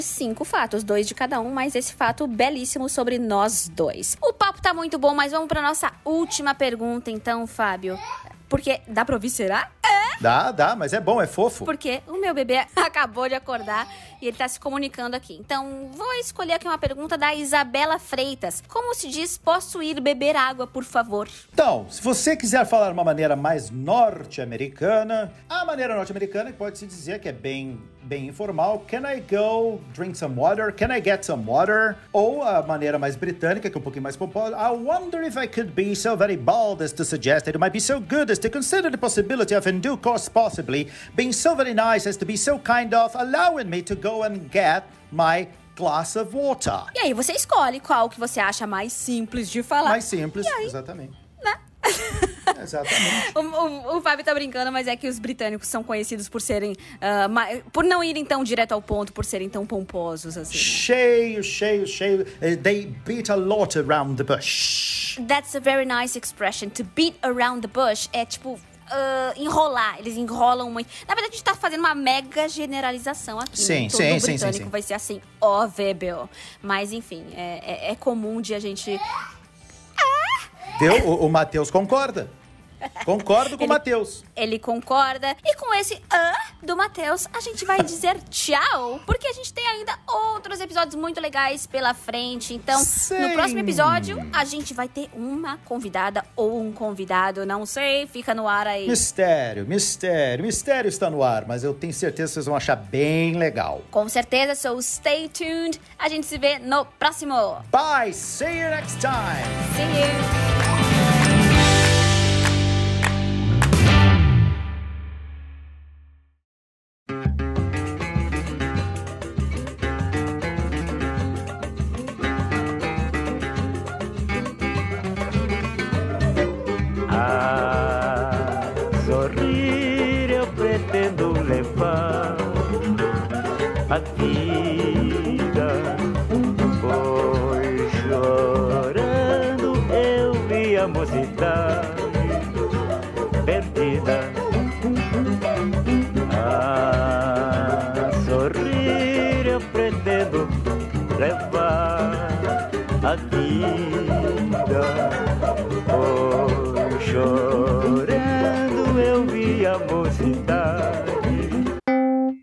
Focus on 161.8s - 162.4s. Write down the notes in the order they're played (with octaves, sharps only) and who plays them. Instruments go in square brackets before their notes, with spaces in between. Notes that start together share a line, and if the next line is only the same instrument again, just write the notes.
[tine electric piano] C4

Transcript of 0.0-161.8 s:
cinco fatos, dois de cada um, mas esse fato belíssimo sobre nós dois. O papo tá muito bom, mas vamos para nossa última pergunta, então, Fábio. Porque dá pra ouvir, será? É. Dá, dá, mas é bom, é fofo. Porque o meu bebê acabou de acordar e ele tá se comunicando aqui. Então, vou escolher aqui uma pergunta da Isabela Freitas. Como se diz, posso ir beber água, por favor? Então, se você quiser falar de uma maneira mais norte-americana, a maneira norte-americana pode se dizer que é bem bem informal, can I go drink some water? Can I get some water? Ou a maneira mais britânica, que é um pouquinho mais pomposa, I wonder if I could be so very bold as to suggest that it might be so good as to consider the possibility of in due course possibly being so very nice as to be so kind of allowing me to go and get my glass of water. E aí você escolhe qual que você acha mais simples de falar. Mais simples, exatamente. Né? Exatamente. o, o, o, Fábio tá brincando, mas é que os britânicos são conhecidos por serem. Uh, por não irem tão direto ao ponto, por serem tão pomposos assim. Cheio, cheio, cheio. Uh, they beat a lot around the bush. That's a very nice expression. To beat around the bush é tipo. Uh, enrolar, eles enrolam muito. Na verdade, a gente tá fazendo uma mega generalização aqui. Sim, né? Todo sim, sim, britânico sim, vai ser assim, óbvio. Mas, enfim, é, é, é comum de a gente. Deu? O, o Matheus concorda. Concordo com o Matheus. Ele concorda. E com esse ah do Matheus, a gente vai dizer tchau, porque a gente tem ainda outros episódios muito legais pela frente. Então, Sim. no próximo episódio, a gente vai ter uma convidada ou um convidado, não sei, fica no ar aí. Mistério, mistério, mistério está no ar, mas eu tenho certeza que vocês vão achar bem legal. Com certeza, so stay tuned. A gente se vê no próximo. Bye, see you next time. See you. Mocidade